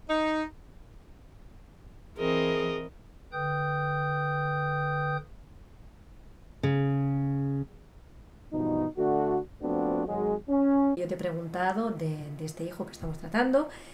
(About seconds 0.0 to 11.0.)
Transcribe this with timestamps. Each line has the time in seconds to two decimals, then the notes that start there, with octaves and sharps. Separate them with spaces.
0.09 D#4
2.17 E3 C4 G#4 A#4 D#5
3.33 D3 B4 G5 D#6 G6
6.63 C#3
8.53 G2 B2 E3 F3 D#4
8.97 D3 A3 D4 F#4
9.62 F3 A3 B3 C4 D4 F#4
10.07 G#1 F#3 G#3
10.49 C#4